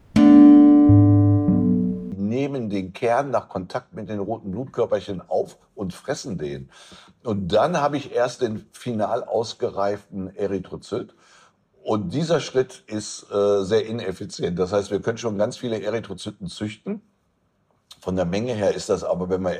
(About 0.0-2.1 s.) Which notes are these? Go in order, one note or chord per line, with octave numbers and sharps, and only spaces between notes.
D3 A3 B3
G#2
F#3 B3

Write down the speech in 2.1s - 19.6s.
nehmen den Kern nach Kontakt mit den roten Blutkörperchen auf und fressen den. Und dann habe ich erst den final ausgereiften Erythrozyt. Und dieser Schritt ist äh, sehr ineffizient. Das heißt, wir können schon ganz viele Erythrozyten züchten. Von der Menge her ist das aber, wenn wir